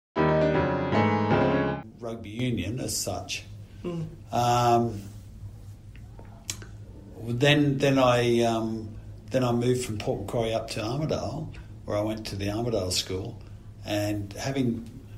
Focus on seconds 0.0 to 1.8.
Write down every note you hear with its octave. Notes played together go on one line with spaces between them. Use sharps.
D#2 D#3 G3 E4
D#4
D4
F2 C#3 F#3
G#2 E3 A3
D2 C#3 F3 G#3 C4
C4
C#4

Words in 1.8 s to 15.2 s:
rugby union as such. Um, then then I um, then I moved from Port Macquarie up to Armidale, where I went to the Armidale School, and having